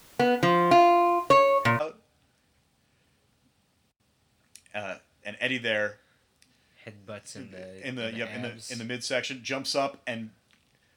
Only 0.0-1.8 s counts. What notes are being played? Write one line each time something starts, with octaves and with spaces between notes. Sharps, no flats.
B3
F3
F4
C#5
A#2